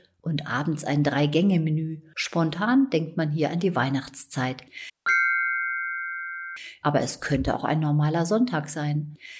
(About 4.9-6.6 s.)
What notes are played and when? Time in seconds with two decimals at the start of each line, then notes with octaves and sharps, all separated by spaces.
5.06 F6 G6 C7 C#7